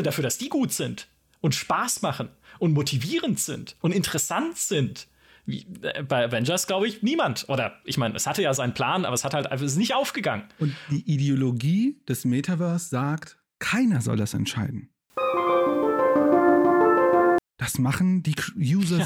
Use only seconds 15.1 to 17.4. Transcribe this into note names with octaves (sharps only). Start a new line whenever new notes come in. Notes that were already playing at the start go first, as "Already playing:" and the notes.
C5 D#6
D6
F4 C6
C5 D6
D4
A4
C5
D4
F4
D4
F4
A4
C5
F4